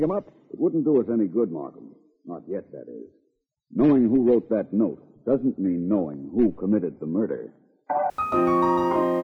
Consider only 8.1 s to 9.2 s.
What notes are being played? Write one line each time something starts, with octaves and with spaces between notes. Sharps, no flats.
D#6
F3 C4 D#4 D#6
C#6
A#5
A#5
F3 C4 D#4 C6